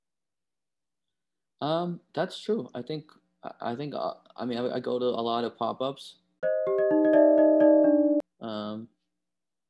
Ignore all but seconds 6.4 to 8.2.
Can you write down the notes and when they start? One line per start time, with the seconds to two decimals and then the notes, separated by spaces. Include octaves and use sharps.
6.43 C5 D#5
6.67 G4
6.78 D#5
6.91 D#4
7.05 D#5
7.13 D#4 D5 E5
7.38 D#4 D#5
7.60 D#4 D5
7.84 D4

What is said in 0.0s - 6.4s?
Um, that's true. I think I I think uh, I mean I, I go to a lot of pop-ups,